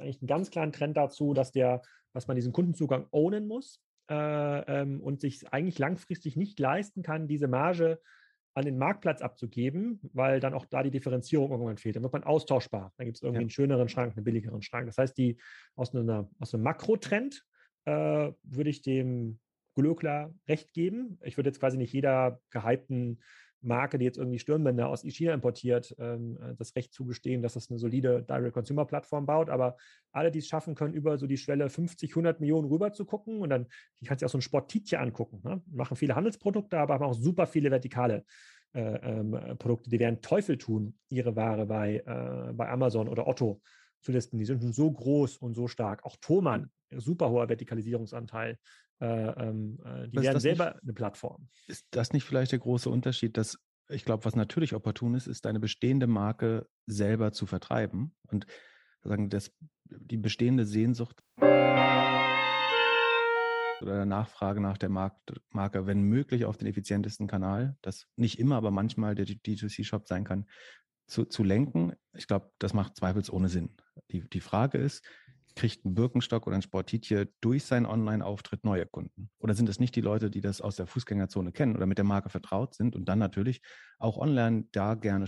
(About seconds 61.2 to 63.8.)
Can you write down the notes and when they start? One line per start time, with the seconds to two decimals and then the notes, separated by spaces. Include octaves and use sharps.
61.42 C3 C4 D4 G4 C5 C#5 F5
61.77 C5 A#5 D#6
62.34 A5 F#6
62.71 A#4
63.33 F#5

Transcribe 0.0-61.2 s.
es eigentlich einen ganz klaren Trend dazu, dass der, dass man diesen Kundenzugang ownen muss äh, ähm, und sich eigentlich langfristig nicht leisten kann, diese Marge an den Marktplatz abzugeben, weil dann auch da die Differenzierung irgendwann fehlt. Dann wird man austauschbar. Dann gibt es irgendwie ja. einen schöneren Schrank, einen billigeren Schrank. Das heißt, die aus, einer, aus einem Makrotrend äh, würde ich dem Glöckler recht geben. Ich würde jetzt quasi nicht jeder gehypten Marke, die jetzt irgendwie Stirnbänder aus China importiert, ähm, äh, das Recht zugestehen, dass das eine solide Direct-Consumer-Plattform baut. Aber alle, die es schaffen können, über so die Schwelle 50, 100 Millionen rüber zu gucken und dann, ich kann sich auch so ein Sportitje angucken, ne? machen viele Handelsprodukte, aber haben auch super viele vertikale äh, ähm, Produkte, die werden Teufel tun, ihre Ware bei, äh, bei Amazon oder Otto zu listen. Die sind schon so groß und so stark. Auch Thomann, super hoher Vertikalisierungsanteil. Äh, ähm, äh, die werden selber nicht, eine Plattform. Ist das nicht vielleicht der große Unterschied, dass ich glaube, was natürlich opportun ist, ist deine bestehende Marke selber zu vertreiben und sagen, das, die bestehende Sehnsucht